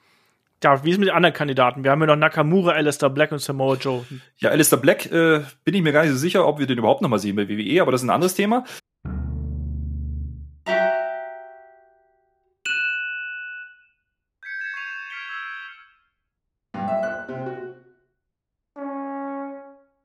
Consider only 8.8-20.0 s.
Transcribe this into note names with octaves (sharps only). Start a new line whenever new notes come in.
D2 B2 F#3
F#4 G4 E5 A#5
F#6 D#7 E7 F#7
G6 G#6 B6 C#7
G#6 A6 B6 E7
C#6 G6 G#6 C7 D#7 F7
F6 G#6 B6 C#7 D7 G7
E6 G#6 C7
G2
E5
F#6
C3
F#4
C#4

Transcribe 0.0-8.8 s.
ja, wie ist mit den anderen Kandidaten? Wir haben ja noch Nakamura, Alistair Black und Samoa Joe. Ja, Alistair Black äh, bin ich mir gar nicht so sicher, ob wir den überhaupt noch mal sehen bei WWE, aber das ist ein anderes Thema.